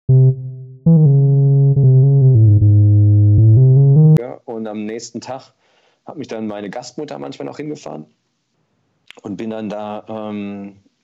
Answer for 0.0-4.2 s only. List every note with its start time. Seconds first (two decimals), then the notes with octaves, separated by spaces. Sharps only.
0.09 C3
0.86 E3
0.97 D#3
1.06 C#3
1.76 C#3
1.83 C3
2.03 C#3
2.21 C3
2.35 A2
2.48 G#2
2.61 G#2
3.38 A2
3.57 C3
3.76 C#3
3.96 D#3